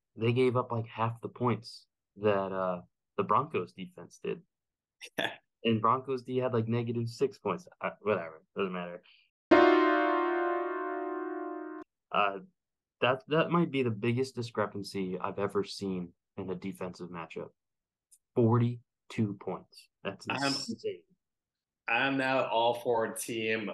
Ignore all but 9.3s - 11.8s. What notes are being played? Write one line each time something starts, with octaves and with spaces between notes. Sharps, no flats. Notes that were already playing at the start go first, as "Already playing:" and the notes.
D#4 F4 F#4 D5 E5